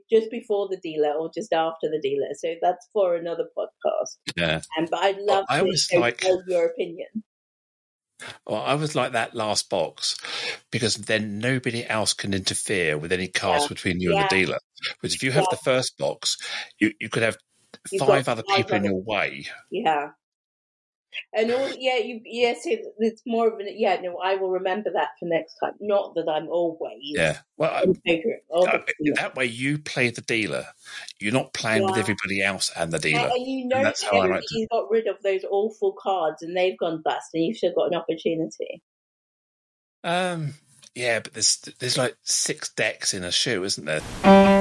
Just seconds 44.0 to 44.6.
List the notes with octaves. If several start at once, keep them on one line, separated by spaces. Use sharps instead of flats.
G3